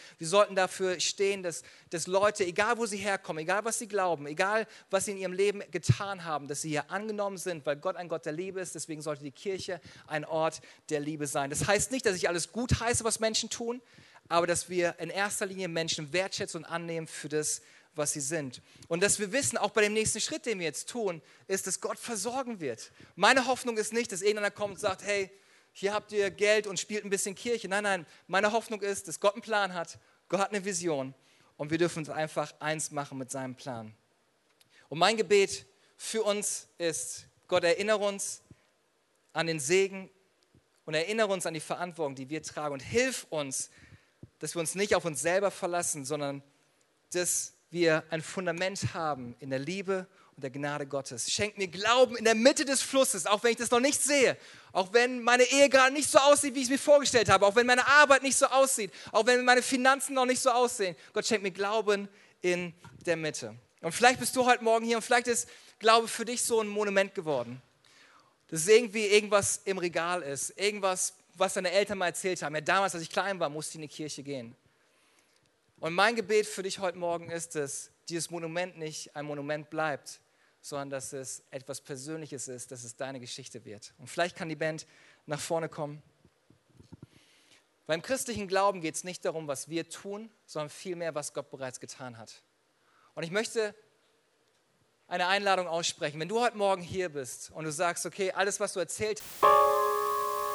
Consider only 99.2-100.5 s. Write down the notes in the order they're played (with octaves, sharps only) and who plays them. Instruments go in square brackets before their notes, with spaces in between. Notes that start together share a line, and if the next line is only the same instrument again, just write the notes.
[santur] G#4 C#5 D5 C6